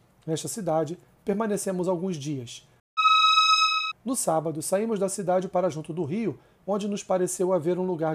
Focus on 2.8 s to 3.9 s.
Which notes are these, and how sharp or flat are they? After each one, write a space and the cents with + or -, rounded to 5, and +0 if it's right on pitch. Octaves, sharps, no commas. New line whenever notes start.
D#6 +45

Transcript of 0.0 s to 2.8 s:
Nesta cidade permanecemos alguns dias.